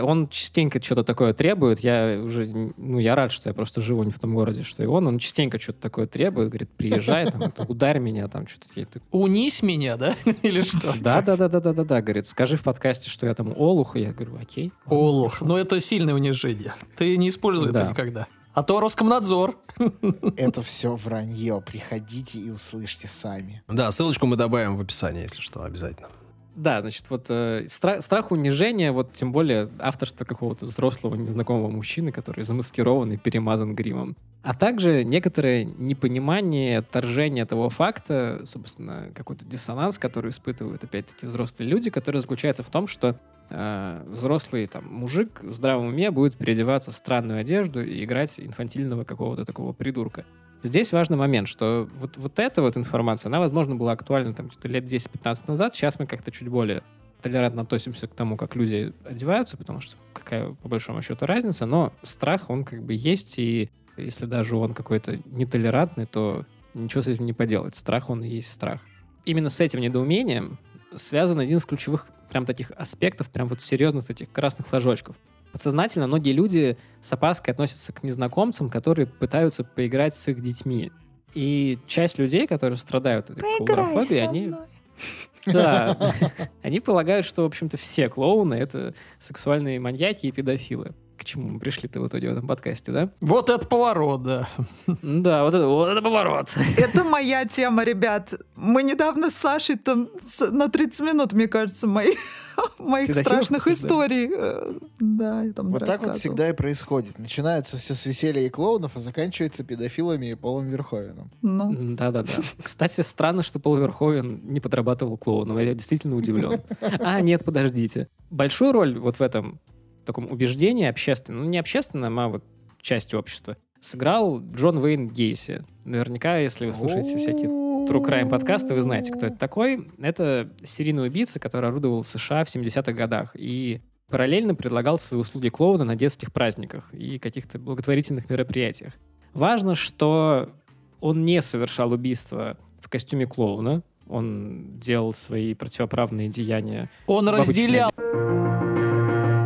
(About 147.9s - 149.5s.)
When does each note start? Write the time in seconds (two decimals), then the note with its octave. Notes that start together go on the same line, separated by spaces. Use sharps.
147.98 A#3
148.13 A#2
148.29 F3
148.45 A#2
148.61 A#2
148.76 A#2
148.91 A#2
149.08 A#2
149.24 A#2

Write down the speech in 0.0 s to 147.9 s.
он частенько что-то такое требует. Я уже, ну, я рад, что я просто живу не в том городе, что и он. Он частенько что-то такое требует, говорит, приезжай, там, это, ударь меня, там, что-то. Такой, Унись меня, да? Или что? Да, да, да, да, да, да, да, говорит, скажи в подкасте, что я там олух, и я говорю, окей. Олух. хорошо». Но это сильное унижение. Ты не используй Да. это никогда. А то Роскомнадзор. Это все вранье. Приходите и услышьте сами. Да, ссылочку мы добавим в описании, если что, обязательно. Да, значит, вот э, стра- страх унижения, вот тем более авторство какого-то взрослого незнакомого мужчины, который замаскирован и перемазан гримом. А также некоторое непонимание, отторжение того факта, собственно, какой-то диссонанс, который испытывают, опять-таки, взрослые люди, который заключается в том, что э, взрослый там мужик в здравом уме будет переодеваться в странную одежду и играть инфантильного какого-то такого придурка. Здесь важный момент, что вот, вот эта вот информация, она, возможно, была актуальна там где-то лет 10-15 назад. Сейчас мы как-то чуть более толерантно относимся к тому, как люди одеваются, потому что какая, по большому счету, разница. Но страх, он как бы есть, и если даже он какой-то нетолерантный, то ничего с этим не поделать. Страх, он и есть страх. Именно с этим недоумением связан один из ключевых прям таких аспектов, прям вот серьезных этих красных флажочков. Подсознательно многие люди с опаской относятся к незнакомцам, которые пытаются поиграть с их детьми. И часть людей, которые страдают от этой кулорофобии, они... Да, они полагают, что, в общем-то, все клоуны— это сексуальные маньяки и педофилы. К чему мы пришли-то в итоге в этом подкасте, да? Вот это поворот, да. Да, вот это, вот это поворот. Это моя тема, ребят. Мы недавно с Сашей там на 30 минут, мне кажется, мои, моих страшных историй. э, Да, я там Вот так вот всегда и происходит. Начинается все с веселья и клоунов, а заканчивается педофилами и Полом Верховеном. Ну, Да-да-да. Кстати, странно, что Пол Верховен не подрабатывал клоуном. Я действительно удивлен. А, нет, подождите. Большую роль вот в этом таком убеждении общественном, ну не общественном, а вот части общества, сыграл Джон Уэйн Гейси. Наверняка, если вы слушаете всякие True Crime подкасты, вы знаете, кто это такой. Это серийный убийца, который орудовал в США в 70-х годах и параллельно предлагал свои услуги клоуна на детских праздниках и каких-то благотворительных мероприятиях. Важно, что он не совершал убийство в костюме клоуна, он делал свои противоправные деяния. Он разделял